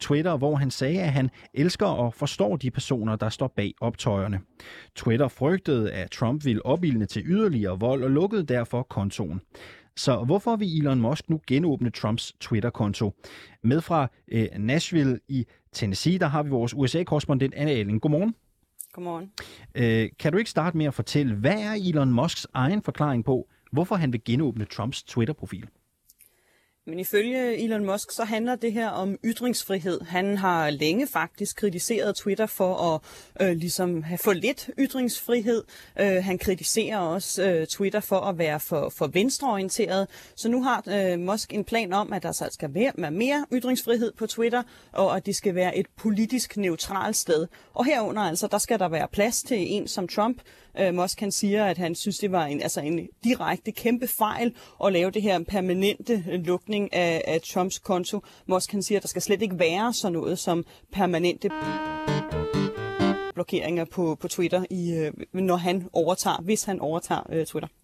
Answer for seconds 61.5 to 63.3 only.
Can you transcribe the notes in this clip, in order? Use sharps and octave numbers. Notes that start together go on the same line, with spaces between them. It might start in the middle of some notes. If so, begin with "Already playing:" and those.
Already playing: D#4
D3 G3 D4
D#2
D3 G3 D4
D#2 A4
D3 G3 D4
A2 G4
G3 D4 F4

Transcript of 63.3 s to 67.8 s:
blokeringer på, på Twitter, i, øh, når han overtager, hvis han overtager øh, Twitter.